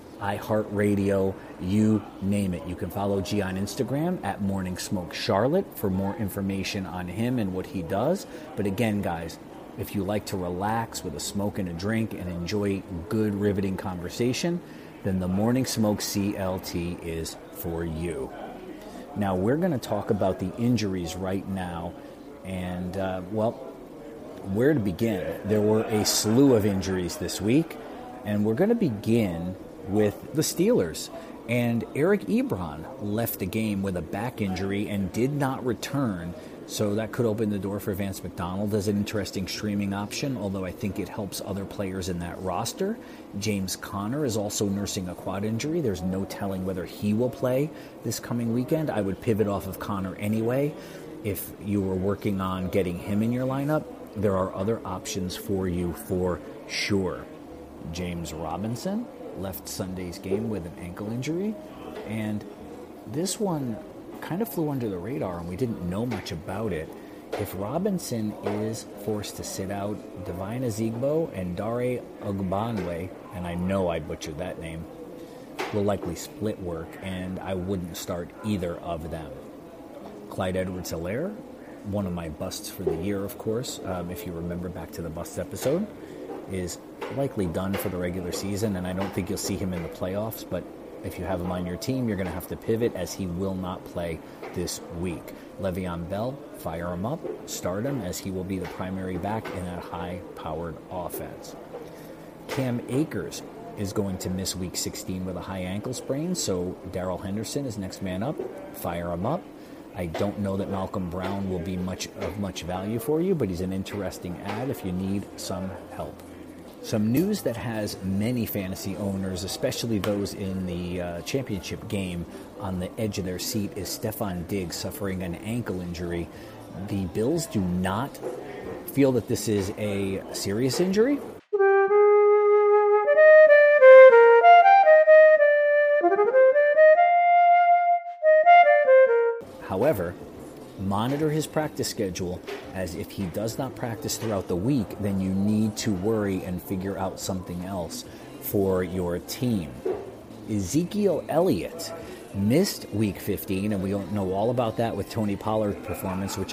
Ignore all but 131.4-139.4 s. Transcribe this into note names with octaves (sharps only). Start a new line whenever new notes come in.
G#4
G4
G#4
D5
D#5
D5
C5
A#4
F5
G5
D#5
D#5
D5
F4
G4
G#4
A#4
C5
D5
D#5
F5
D#5
F5
D5
C5
A#4